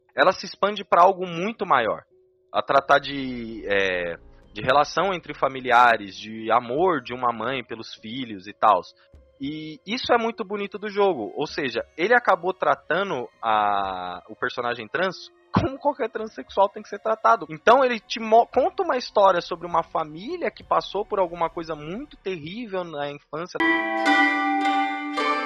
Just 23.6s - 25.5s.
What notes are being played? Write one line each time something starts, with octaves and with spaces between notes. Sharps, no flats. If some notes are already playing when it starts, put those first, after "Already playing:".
Already playing: A3 E4 G4
D4 G4
D4 G4
C4 A4 D5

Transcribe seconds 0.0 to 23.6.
ela se expande para algo muito maior. A tratar de é, de relação entre familiares, de amor de uma mãe pelos filhos e tal. E isso é muito bonito do jogo. Ou seja, ele acabou tratando a, o personagem trans como qualquer transexual tem que ser tratado. Então ele te conta uma história sobre uma família que passou por alguma coisa muito terrível na infância